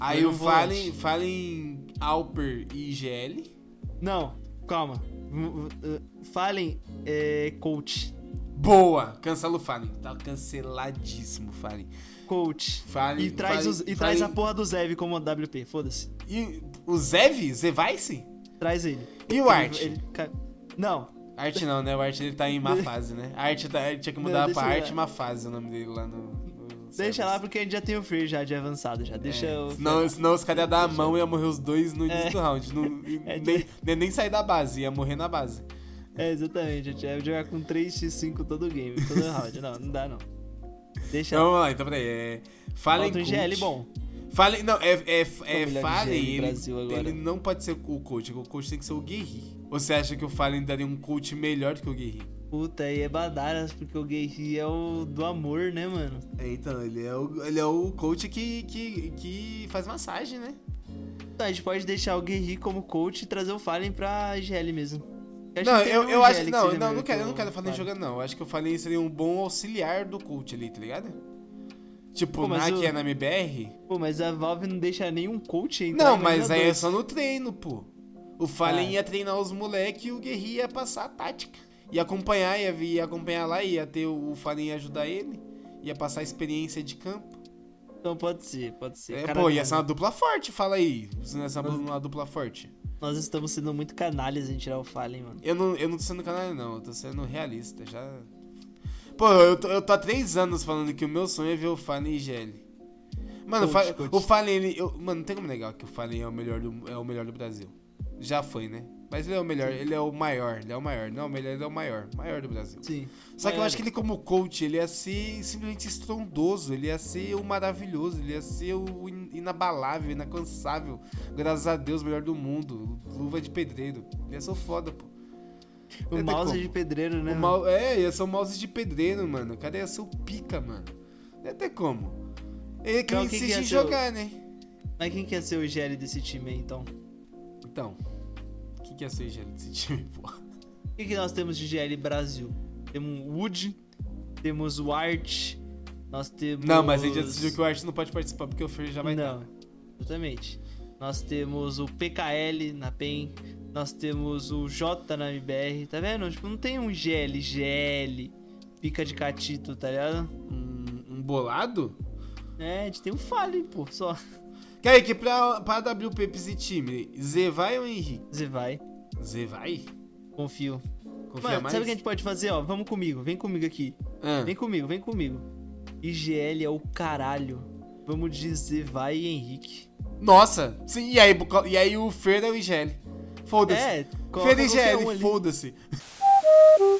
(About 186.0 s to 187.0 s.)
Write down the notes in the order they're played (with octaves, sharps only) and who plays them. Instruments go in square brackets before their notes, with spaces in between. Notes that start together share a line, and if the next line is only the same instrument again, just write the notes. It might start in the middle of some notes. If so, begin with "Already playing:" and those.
[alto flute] G5
D#5
G4